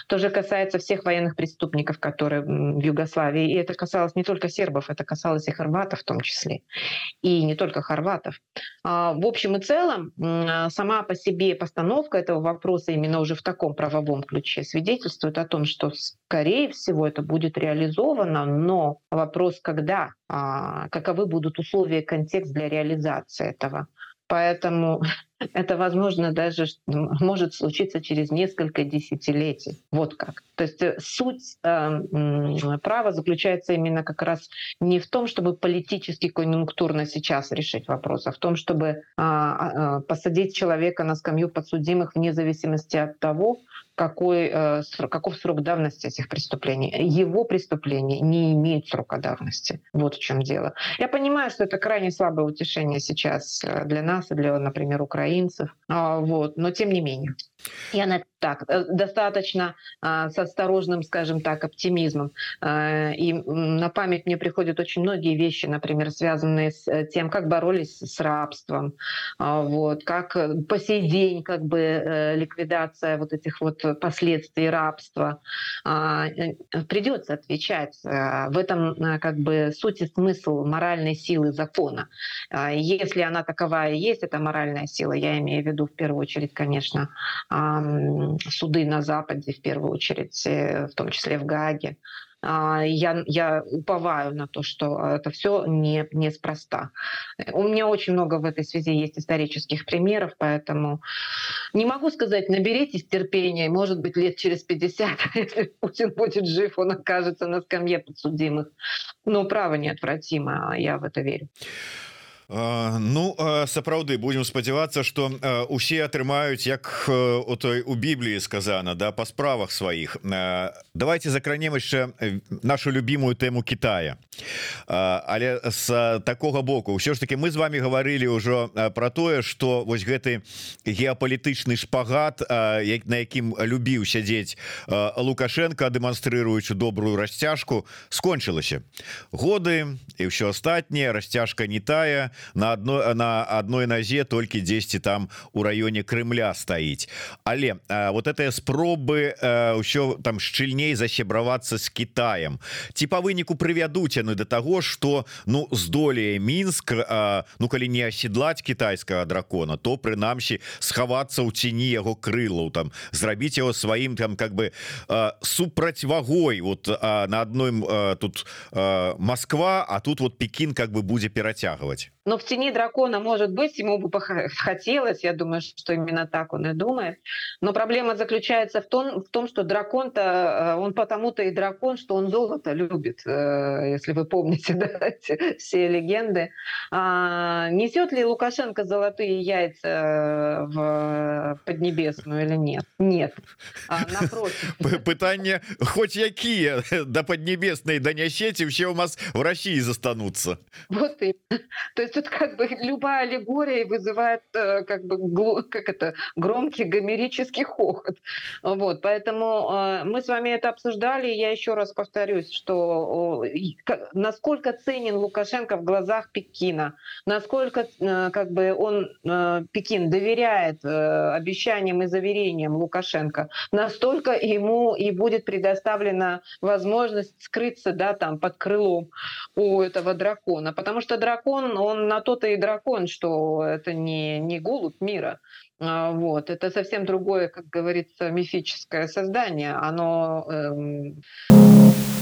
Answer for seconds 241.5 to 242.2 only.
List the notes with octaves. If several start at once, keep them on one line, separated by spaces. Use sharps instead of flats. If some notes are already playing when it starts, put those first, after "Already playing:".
Already playing: C#3 F3 G#3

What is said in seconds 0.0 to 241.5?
То же касается всех военных преступников, которые в Югославии. И это касалось не только сербов, это касалось и хорватов в том числе. И не только хорватов. А, в общем и целом, сама по себе постановка этого вопроса именно уже в таком правовом ключе свидетельствует о том, что, скорее всего, это будет реализовано, но вопрос, когда, а, каковы будут условия, контекст для реализации этого. Поэтому это возможно даже может случиться через несколько десятилетий. Вот как. То есть э, суть э, права заключается именно как раз не в том, чтобы политически конъюнктурно сейчас решить вопрос, а в том, чтобы э, э, посадить человека на скамью подсудимых вне зависимости от того, какой, э, каков срок давности этих преступлений. Его преступления не имеют срока давности. Вот в чем дело. Я понимаю, что это крайне слабое утешение сейчас э, для нас и для, например, украинцев. А, вот. Но тем не менее. Я на так э, достаточно а, с осторожным, скажем так, оптимизмом. А, и на память мне приходят очень многие вещи, например, связанные с э, тем, как боролись с рабством, а, вот, как по сей день как бы э, ликвидация вот этих вот последствий рабства. Придется отвечать. В этом как бы суть и смысл моральной силы закона. Если она таковая есть, это моральная сила, я имею в виду в первую очередь, конечно, суды на Западе, в первую очередь, э, в том числе в Гаге. А, я, я уповаю на то, что это все не, неспроста. У меня очень много в этой связи есть исторических примеров, поэтому не могу сказать, наберитесь терпения, может быть, лет через 50, если Путин будет жив, он окажется на скамье подсудимых. Но право неотвратимо, я в это верю. Ну сапраўды будем спадзявацца что усе атрымаюць як у той у Бібліі сказано да по справах сваіх. Давайте закранем яшчэ нашу любимую тэму Китая але с такого боку. Ўсё ж таки мы з вами говорили ўжо про тое что вось гэты геапалітычны шпагат як на якім любіў сядзець лукашенко дэманстрыруючы добрую расцяжку скончылася. Годы і ўсё астатняе расцяжка не тая на одной на одной нозе толькі 10 там у районе Крымля стаіць але а, вот это спробы ўсё там шчыльней засебравацца с Китаем. Ці па выніку прывядуць яны до того что ну здолее Мінск а, ну калі не оседлать китайского дракона то прынамсі схавацца ў ціні яго крылаў там зрабіць его сваім там как бы супрацьвагой вот а, на одной тут а, Москва а тут вот Пекин как бы будзе перацягваць Но в тени дракона, может быть, ему бы хотелось, я думаю, что именно так он и думает. Но проблема заключается в том, в том что дракон-то, э, он потому-то и дракон, что он золото любит, э, если вы помните да, эти, все легенды. А, несет ли Лукашенко золотые яйца э, в Поднебесную или нет? Нет. А, напротив. Пытание хоть якие до Поднебесной донесете, все у нас в России застанутся. Вот и. То есть тут как бы любая аллегория вызывает э, как бы как это громкий гомерический хохот. Вот, поэтому э, мы с вами это обсуждали. Я еще раз повторюсь, что насколько ценен Лукашенко в глазах Пекина, насколько э, как бы он Пекин доверяет обещаниям и заверениям Лукашенко, настолько ему и будет предоставлена возможность скрыться, да, там под крылом у этого дракона, потому что дракон, он на то-то и дракон, что это не, не голубь мира. А, вот. Это совсем другое, как говорится, мифическое создание. Оно эм,